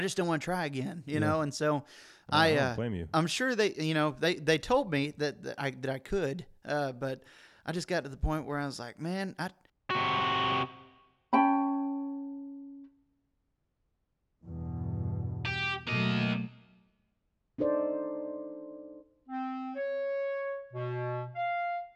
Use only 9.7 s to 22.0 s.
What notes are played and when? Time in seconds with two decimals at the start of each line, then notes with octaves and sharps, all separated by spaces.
9.90 C3 F#4
11.33 C#4 G5 A5 B5
14.45 E2 G2 B2
15.46 G4
15.88 B2 F#3 A3 A#3 D#5
17.58 D4 D#4 A4 C5 D5
19.29 C4
19.76 C#5
20.73 B2
21.36 F5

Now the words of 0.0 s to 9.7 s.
just don't want to try again, you know. And so I, I uh, blame you. I'm sure they, you know, they they told me that, that I that I could, uh, but I just got to the point where I was like, man, I.